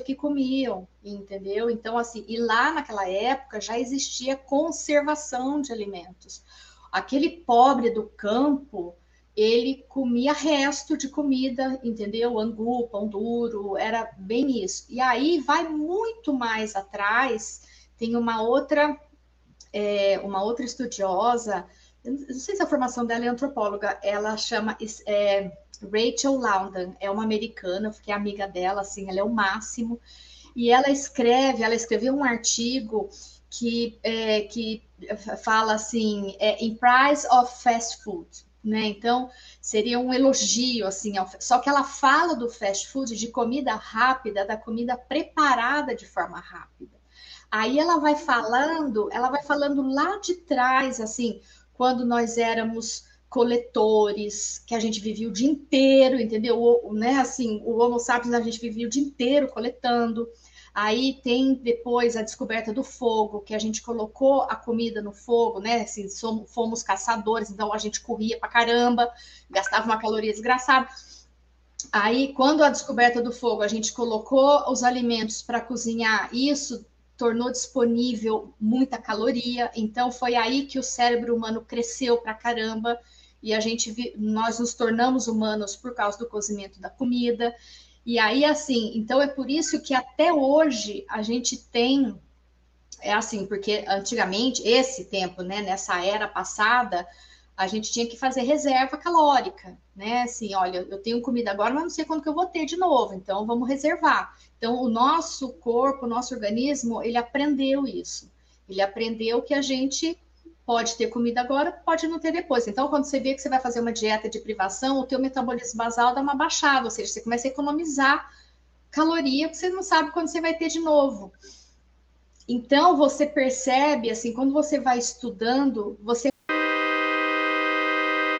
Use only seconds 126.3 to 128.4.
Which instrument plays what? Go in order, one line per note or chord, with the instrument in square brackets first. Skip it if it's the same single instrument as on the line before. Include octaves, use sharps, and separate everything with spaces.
[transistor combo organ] D#4 G4 B4 C5 D#5